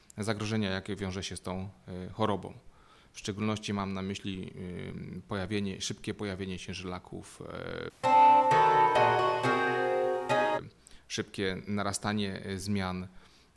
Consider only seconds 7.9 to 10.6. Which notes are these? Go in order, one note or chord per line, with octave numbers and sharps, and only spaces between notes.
C4 D4
D#3 F#4 A4 B4
A#2 F#4 G#4 D#5
F#4
C4 F#4 G#4 A#4
C#4 D#4 G#4